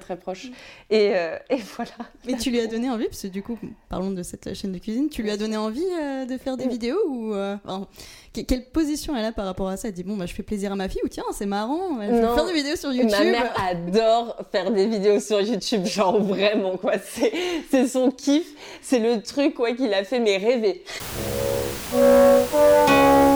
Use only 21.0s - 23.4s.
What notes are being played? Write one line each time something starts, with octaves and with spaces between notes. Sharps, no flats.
C#2 A2
B3 C#5
D4 B4
C#2 C#4 F#5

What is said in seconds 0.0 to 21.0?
très proches. Et, et voilà. Mais tu lui as donné envie, parce que du coup, parlons de cette chaîne de cuisine, tu lui as donné envie euh, de faire des vidéos ou euh, quelle position elle a par rapport à ça? Elle dit bon bah je fais plaisir à ma fille ou tiens c'est marrant, je vais faire des vidéos sur YouTube. Ma mère adore faire des vidéos sur YouTube, genre vraiment quoi. C'est son kiff, c'est le truc quoi qu'il a fait mais rêver.